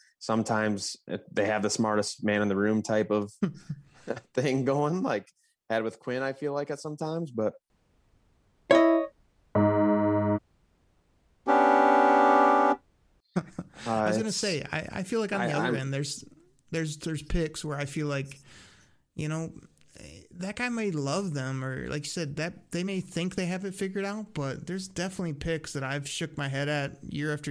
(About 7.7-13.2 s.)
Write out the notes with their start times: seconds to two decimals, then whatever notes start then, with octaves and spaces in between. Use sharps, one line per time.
8.71 E4 C#5 D#5
9.55 G#2
11.48 B3 C#4 D4 G4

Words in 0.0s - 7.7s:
Sometimes they have the smartest man in the room type of thing going, like had with Quinn. I feel like at sometimes, but